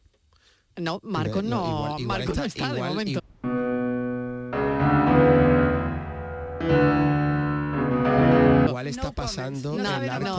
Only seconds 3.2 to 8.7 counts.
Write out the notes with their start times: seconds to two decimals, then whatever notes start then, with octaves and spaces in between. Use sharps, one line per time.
3.44 B2
4.53 C#2 C#3
4.80 D2 D3
5.07 E2 E3
6.61 E3
6.69 D2 D3
7.73 C#3
7.78 B2
7.91 B2
8.05 C#2 C#3
8.18 E2 E3
8.32 C#2 C#3